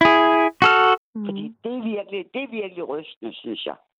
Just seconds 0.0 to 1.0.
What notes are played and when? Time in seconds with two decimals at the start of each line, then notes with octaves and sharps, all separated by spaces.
0.01 E4 G#4
0.62 F#4 A4 F6